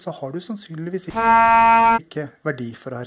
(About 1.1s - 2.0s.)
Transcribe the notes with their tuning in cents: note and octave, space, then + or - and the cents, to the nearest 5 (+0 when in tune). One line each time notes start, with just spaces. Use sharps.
A#3 -35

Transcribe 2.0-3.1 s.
ikke verdi for å ha